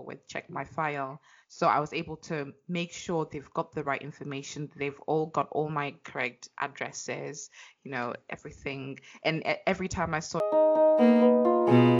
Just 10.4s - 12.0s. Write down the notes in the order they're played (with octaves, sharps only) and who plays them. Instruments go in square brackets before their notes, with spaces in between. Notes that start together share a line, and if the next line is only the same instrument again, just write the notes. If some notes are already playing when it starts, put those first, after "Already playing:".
Already playing: [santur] G#4 D#5
D#4
D#4
[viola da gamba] A#3 [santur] B3
[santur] B3
F4
[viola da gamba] B2 [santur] G#4